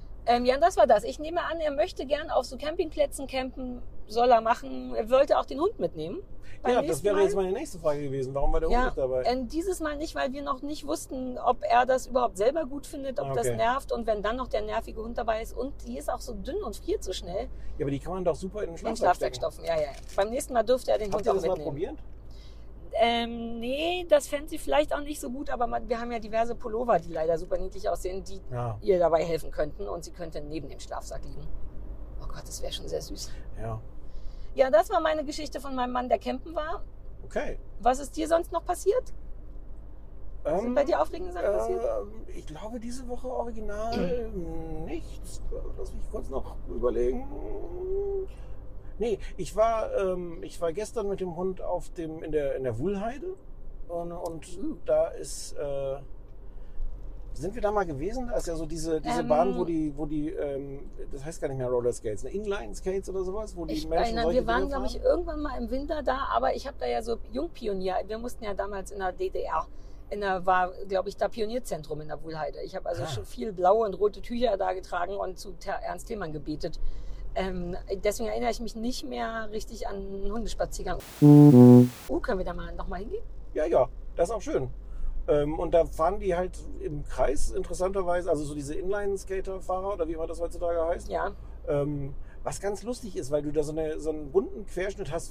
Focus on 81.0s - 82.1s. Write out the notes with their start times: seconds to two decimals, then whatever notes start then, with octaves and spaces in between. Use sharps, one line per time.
81.22 D3
81.52 B2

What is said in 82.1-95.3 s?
Uh, können wir da mal noch mal hingehen? Ja, ja, das ist auch schön. Ähm, und da fahren die halt im Kreis, interessanterweise, also so diese Inline-Skater-Fahrer oder wie immer das heutzutage heißt. Ja. Ähm, was ganz lustig ist, weil du da so, eine, so einen bunten Querschnitt hast